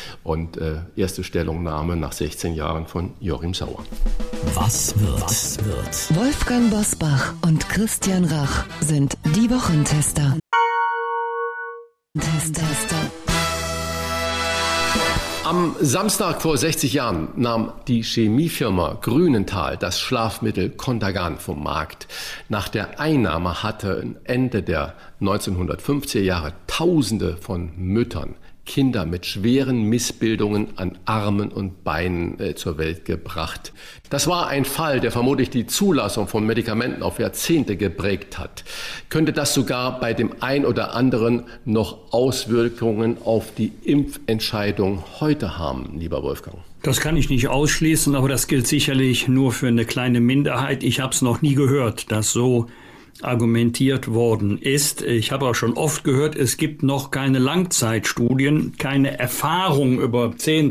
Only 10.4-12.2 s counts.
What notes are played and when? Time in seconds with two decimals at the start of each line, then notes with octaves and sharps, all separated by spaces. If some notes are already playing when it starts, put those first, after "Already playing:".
10.53 A#4 C#6 F#6